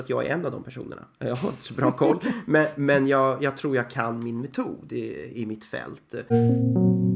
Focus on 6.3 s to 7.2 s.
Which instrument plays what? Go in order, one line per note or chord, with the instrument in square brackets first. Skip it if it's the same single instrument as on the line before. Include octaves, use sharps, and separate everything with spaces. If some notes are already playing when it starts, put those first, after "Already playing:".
Already playing: [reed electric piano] A#2 [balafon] A#3 A#4
[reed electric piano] C4
F#3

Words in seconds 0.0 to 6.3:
att jag är en av de personerna. Jag har inte så bra koll, men, men jag, jag tror jag kan min metod i, i mitt fält